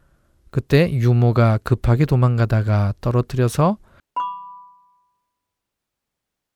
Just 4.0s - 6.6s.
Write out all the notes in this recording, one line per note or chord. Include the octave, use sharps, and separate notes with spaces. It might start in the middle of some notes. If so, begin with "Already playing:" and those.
B5 D6